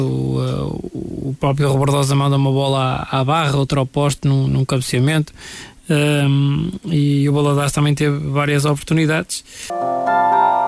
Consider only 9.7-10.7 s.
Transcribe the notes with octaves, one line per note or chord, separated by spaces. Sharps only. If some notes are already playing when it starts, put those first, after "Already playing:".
Already playing: F3 G3 D5
C3
G3 F5 A5
G3 G5 A#5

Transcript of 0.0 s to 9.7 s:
O, uh, o próprio manda uma bola à, à barra, outra ao poste num, num cabeceamento. Um, e o Baladas também teve várias oportunidades.